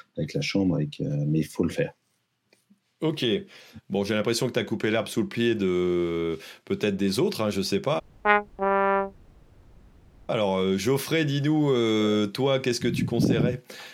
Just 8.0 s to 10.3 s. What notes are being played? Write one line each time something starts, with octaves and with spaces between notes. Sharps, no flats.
G#3
G3